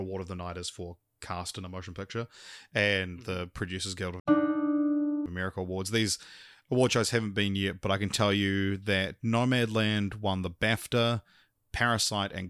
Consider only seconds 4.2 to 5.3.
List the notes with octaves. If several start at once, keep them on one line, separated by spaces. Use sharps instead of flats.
D4 D#4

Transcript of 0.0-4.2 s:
award of the night is for cast in a motion picture, and the mm-hmm. Producers Guild of